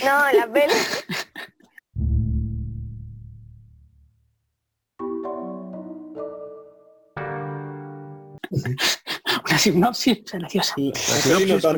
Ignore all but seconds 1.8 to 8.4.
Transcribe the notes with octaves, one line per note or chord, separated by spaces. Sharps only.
D1 C#2 A2
B3 E4 G4 B5 C#6
C#5 D5 E5 F#5 C6
F#3
D#4 E4 D#5
A4 D5 D#5 D6
D3 G3 A#3 F#4